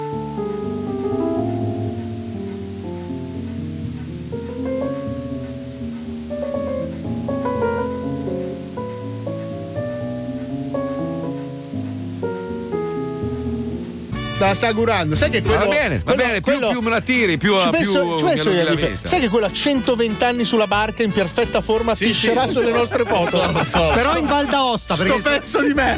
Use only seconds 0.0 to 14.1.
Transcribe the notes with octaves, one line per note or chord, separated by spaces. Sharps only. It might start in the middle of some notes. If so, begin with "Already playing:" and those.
Already playing: D3 A4
D2
G3 G#4
G1
C2 G4
G#4
C2
E4
A1 F4
G#2
F#1
F#1
G3
F#1
F3
C3
F#1
D#3
E1
F3
F1 A#4
B4
F2
C5
C#3 C#5
E1
C3
E2
D#2
D#2
E2 D5
C#5
F1 C#5
C5
E3
A#1
F2 C#5
B4
F1
A#4
F2 B4
C#3
F#3 C5
F#3
A2 B4
A1
E3 C#5
G2
B1 D5
B1
F2
C#3
F2 C#5
E3
C#3 B4
C#3
G#1
F3
F#3 A#4
D#2
E3 G#4
C3
E1
D#2
F3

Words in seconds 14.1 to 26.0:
Te la sta augurando. Sai che quello. Va bene, va quello- bene, più, quello- più me la tiri, più, Ci più penso, ci mi penso io. Sai che quello a 120 anni sulla barca in perfetta forma piscerà sì. sulle nostre foto. Lo so. Però in Val d'Aosta, Sto perché pezzo di merda.